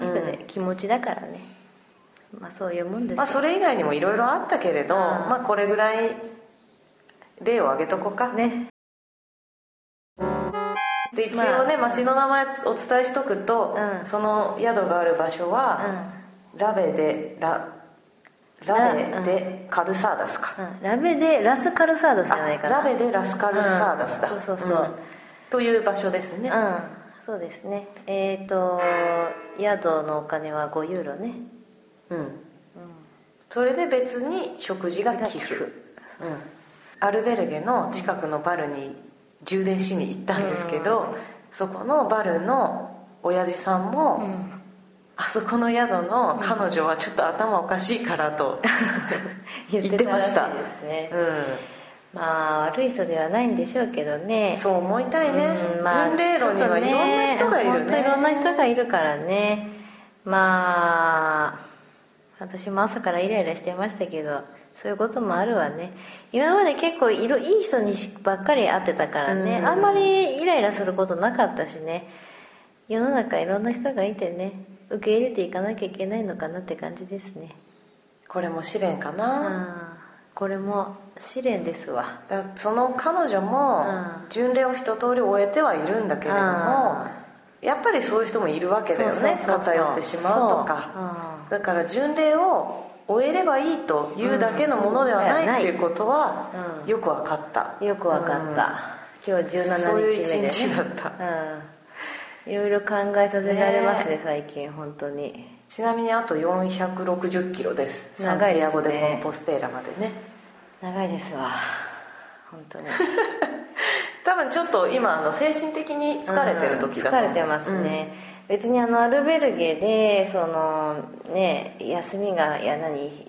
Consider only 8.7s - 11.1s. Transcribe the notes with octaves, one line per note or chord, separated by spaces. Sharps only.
D2 F#3 G3
G3 G#4
G5 G#5 C6